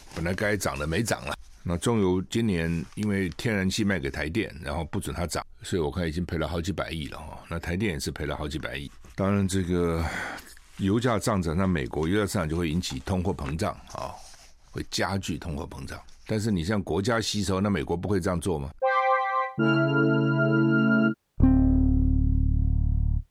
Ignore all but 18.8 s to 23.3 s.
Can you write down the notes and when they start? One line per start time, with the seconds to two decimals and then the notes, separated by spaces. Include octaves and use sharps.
18.82 C5 G5 C6 D6 B6
19.57 C#3 A3 E4 F6
21.40 D1 C4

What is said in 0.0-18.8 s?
本来该涨的没涨了。那中油今年因为天然气卖给台电，然后不准它涨，所以我看已经赔了好几百亿了哈。那台电也是赔了好几百亿。当然，这个油价上涨，那美国油价上涨就会引起通货膨胀啊，会加剧通货膨胀。但是你像国家吸收，那美国不会这样做吗？